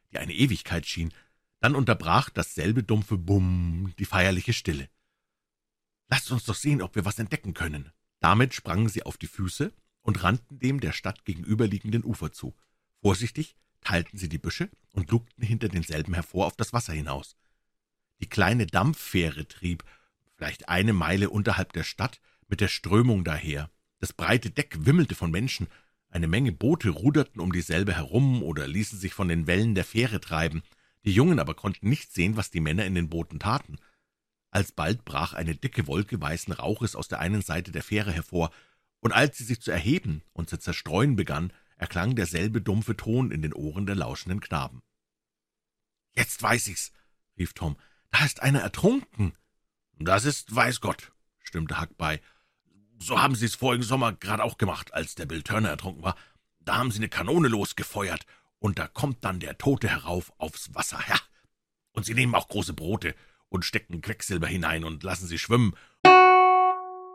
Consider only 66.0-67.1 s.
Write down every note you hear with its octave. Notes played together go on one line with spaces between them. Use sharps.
F#4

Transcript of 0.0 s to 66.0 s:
die eine Ewigkeit schien, dann unterbrach dasselbe dumpfe Bumm die feierliche Stille. »Lasst uns doch sehen, ob wir was entdecken können.« Damit sprangen sie auf die Füße und rannten dem der Stadt gegenüberliegenden Ufer zu. Vorsichtig teilten sie die Büsche und lugten hinter denselben hervor auf das Wasser hinaus. Die kleine Dampffähre trieb, vielleicht eine Meile unterhalb der Stadt, mit der Strömung daher. Das breite Deck wimmelte von Menschen, eine Menge Boote ruderten um dieselbe herum oder ließen sich von den Wellen der Fähre treiben. Die Jungen aber konnten nicht sehen, was die Männer in den Booten taten. Alsbald brach eine dicke Wolke weißen Rauches aus der einen Seite der Fähre hervor, und als sie sich zu erheben und zu zerstreuen begann, erklang derselbe dumpfe Ton in den Ohren der lauschenden Knaben. »Jetzt weiß ich's«, rief Tom, »da ist einer ertrunken.« »Das ist weiß Gott«, stimmte Huck bei, so haben Sie es vorigen Sommer gerade auch gemacht, als der Bill Turner ertrunken war. Da haben Sie eine Kanone losgefeuert, und da kommt dann der Tote herauf aufs Wasser, ja. Und Sie nehmen auch große Brote und stecken Quecksilber hinein und lassen sie schwimmen,